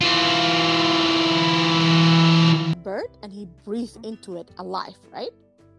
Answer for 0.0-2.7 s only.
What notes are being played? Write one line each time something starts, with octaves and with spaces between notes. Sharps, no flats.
E3 F4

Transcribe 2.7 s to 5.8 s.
bird and He breathed mm-hmm. into it a life, right?